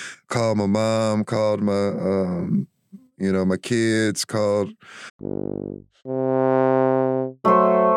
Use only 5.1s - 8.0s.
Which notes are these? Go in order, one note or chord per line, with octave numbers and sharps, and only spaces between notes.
G1
C3
F#3 A3 C5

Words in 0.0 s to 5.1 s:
called my mom, called my, um, you know, my kids, called,